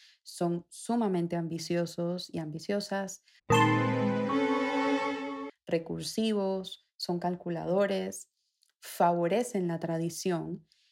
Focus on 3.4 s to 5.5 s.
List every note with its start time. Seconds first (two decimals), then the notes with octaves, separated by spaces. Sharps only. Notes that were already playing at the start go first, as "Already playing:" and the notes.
3.50 A#2 D#3 G#3 C4 B4 A5 C6
4.29 C#4 A4 C#6